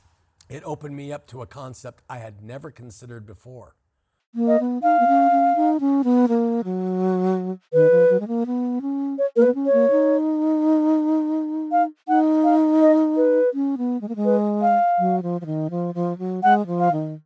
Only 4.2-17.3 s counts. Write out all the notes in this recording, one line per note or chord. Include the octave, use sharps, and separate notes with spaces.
A#3
D#5
B3
D#4 F5
B3
C#4
C#4
D#4
C#4
B3
A#3
F#3
D#3 B4
F3
F#3
G#3
A#3
B3
C#4
C#5
A#3 A#4
B4
B3
C#4
C#5
A#3
D#4
F5
D#4 F#5
F5
D#5
B4
C#4
B3
G#3
A#3
G#3
B4
F5
F#3
F3
F3
D#3
F3
F3
F#3
G#3 F#5
F3
F5
D#3